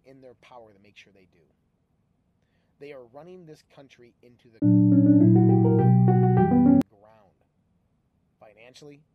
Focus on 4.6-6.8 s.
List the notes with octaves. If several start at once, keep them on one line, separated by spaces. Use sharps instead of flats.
A#2 F#3 D4
C#4
D4
A#2 F#3 E4
F#4
G4
A#4
C#2 B2 F#3 G4
F#4
F#4
F#2 E3 G3 G4
B3
C#4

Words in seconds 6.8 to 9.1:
ground financially,